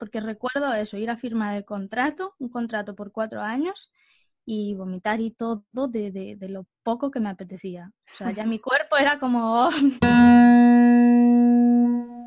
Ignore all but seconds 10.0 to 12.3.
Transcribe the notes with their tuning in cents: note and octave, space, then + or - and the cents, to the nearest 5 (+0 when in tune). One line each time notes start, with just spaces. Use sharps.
B3 -45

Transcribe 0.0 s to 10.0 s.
Porque recuerdo eso, ir a firmar el contrato, un contrato por cuatro años y vomitar y todo de, de, lo poco que me apetecía. O sea, ya mi cuerpo era como